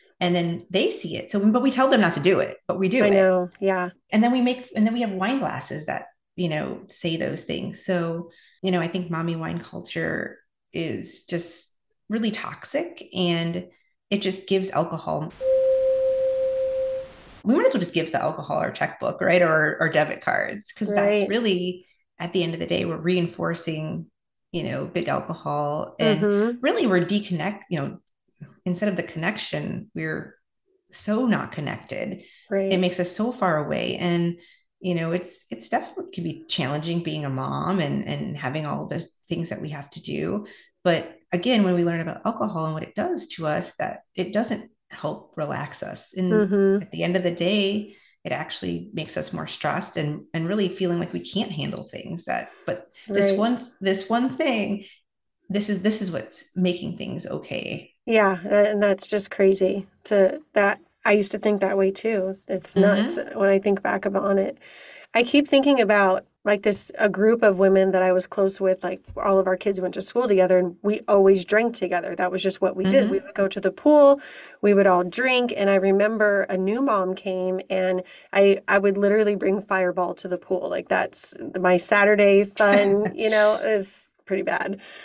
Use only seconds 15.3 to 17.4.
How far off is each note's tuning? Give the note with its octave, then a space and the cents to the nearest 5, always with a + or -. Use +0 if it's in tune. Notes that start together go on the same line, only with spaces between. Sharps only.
C5 +10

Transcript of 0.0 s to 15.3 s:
And then they see it. So, but we tell them not to do it, but we do I it. know. Yeah. And then we make, and then we have wine glasses that you know, say those things. So, you know, I think mommy wine culture is just really toxic and it just gives alcohol.